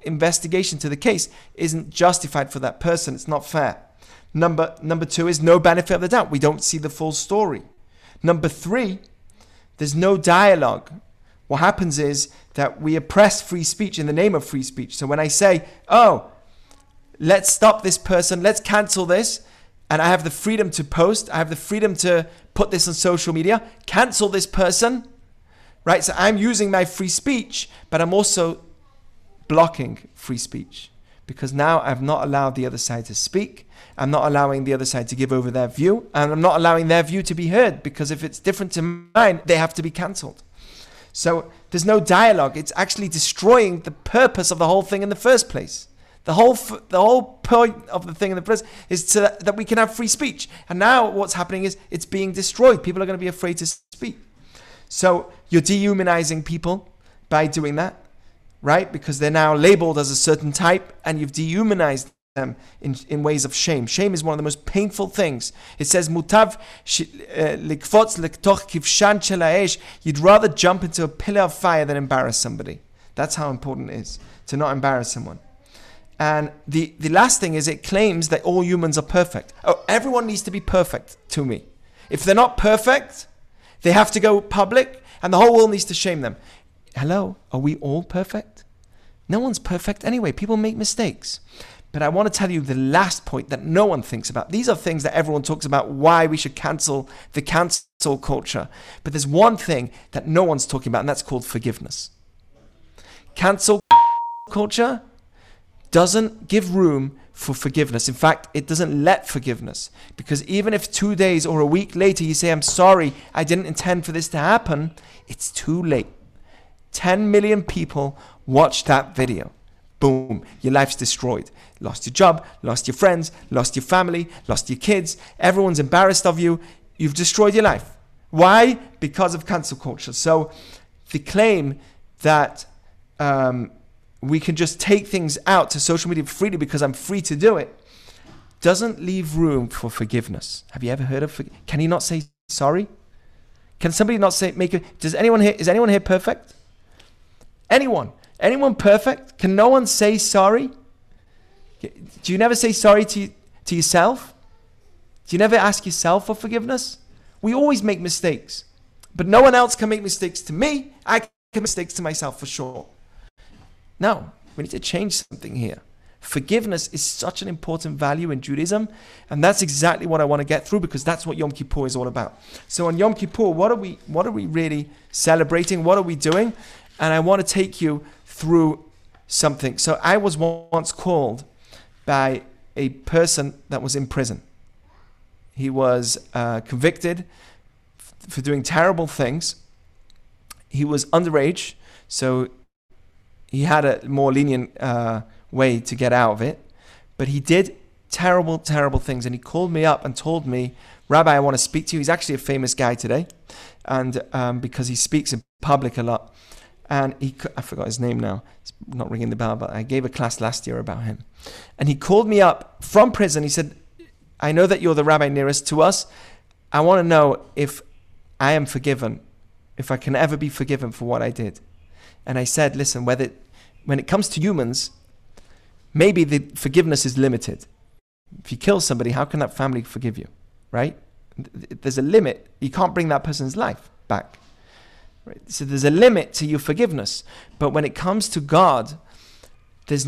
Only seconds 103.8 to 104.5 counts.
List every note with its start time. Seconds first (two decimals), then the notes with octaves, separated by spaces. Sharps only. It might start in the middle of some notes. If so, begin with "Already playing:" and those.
103.91 A#5